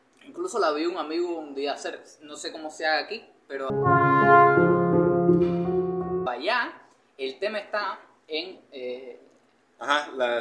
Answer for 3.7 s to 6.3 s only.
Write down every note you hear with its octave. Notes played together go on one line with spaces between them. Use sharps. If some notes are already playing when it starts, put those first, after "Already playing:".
Already playing: C#3 G#3
C#3 F4
G#3
F3
F3
F3
F#4
F#4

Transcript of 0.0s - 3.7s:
incluso la vi un amigo un día hacer, no sé cómo se haga aquí, pero